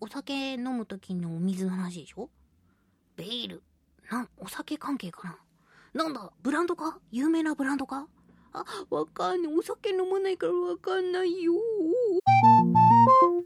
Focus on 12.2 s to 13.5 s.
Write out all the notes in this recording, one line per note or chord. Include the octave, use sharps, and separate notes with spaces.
A#2 G5
A#3 A5
F3
A#2 A5
A#3 A#5
C5 C6
F4